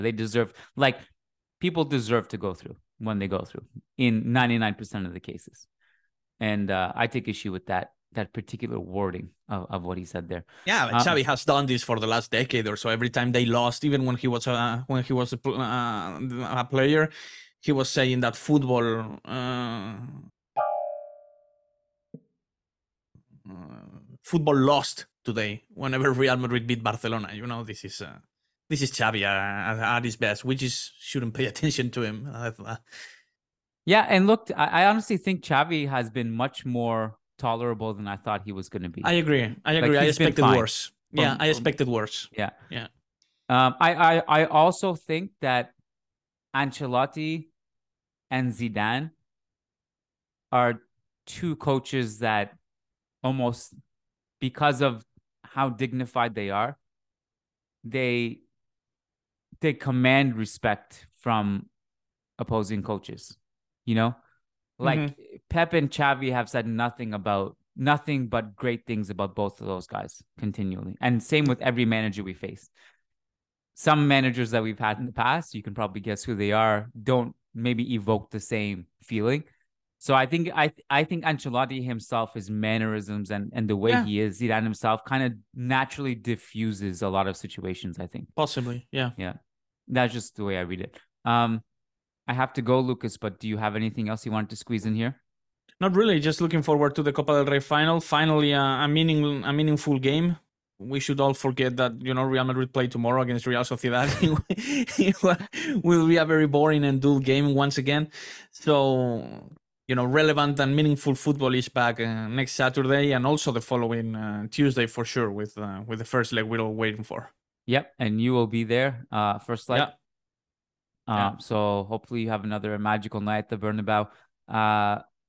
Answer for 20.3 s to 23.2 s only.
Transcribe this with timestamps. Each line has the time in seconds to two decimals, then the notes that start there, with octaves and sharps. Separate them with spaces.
20.56 D5 D#5 F5 G5 G#5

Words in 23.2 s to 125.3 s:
uh, football lost today. Whenever Real Madrid beat Barcelona, you know this is uh, this is Xavi uh, at his best. We just shouldn't pay attention to him. Uh, Yeah, and look, I, I honestly think Xavi has been much more tolerable than I thought he was going to be. I agree. I Like, agree. I he's expected worse. Yeah, I expected worse. Yeah. Yeah. Um, I, I I also think that Ancelotti and Zidane are two coaches that almost because of how dignified they are, they they command respect from opposing coaches. You know, like Pep and Xavi have said nothing about nothing but great things about both of those guys continually, and same with every manager we face some managers that we've had in the past, you can probably guess who they are, don't maybe evoke the same feeling. So I think I I think Ancelotti himself, his mannerisms and and the way Yeah. he is, Zidane himself, kind of naturally diffuses a lot of situations. I think. Possibly. Yeah. Yeah, that's just the way I read it. Um, I have to go, Lucas. But do you have anything else you wanted to squeeze in here? Not really. Just looking forward to the Copa del Rey final. Finally, uh, a meaning a meaningful game. We should all forget that you know Real Madrid play tomorrow against Real Sociedad. it will be a very boring and dull game once again. So you know, relevant and meaningful football is back uh, next Saturday and also the following uh, Tuesday for sure. With uh, with the first leg we're all waiting for. Yep, and you will be there. Uh, first leg. Yeah. Uh, Yeah. So hopefully you have another magical night at the Bernabeu.